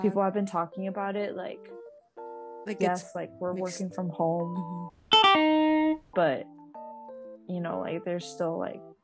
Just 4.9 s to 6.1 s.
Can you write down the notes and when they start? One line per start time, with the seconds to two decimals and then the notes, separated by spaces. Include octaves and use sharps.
5.13 A4
5.24 G4
5.35 D#4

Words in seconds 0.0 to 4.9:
People have been talking about it like like yes, like we're mixed. working from home, Mhm.